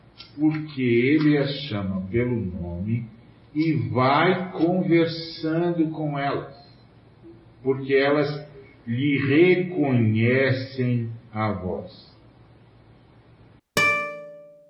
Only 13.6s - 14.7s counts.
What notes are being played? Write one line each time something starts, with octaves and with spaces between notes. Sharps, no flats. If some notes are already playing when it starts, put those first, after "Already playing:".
D5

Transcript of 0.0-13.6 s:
porque ele as chama pelo nome e vai conversando com elas, porque elas lhe reconhecem a voz.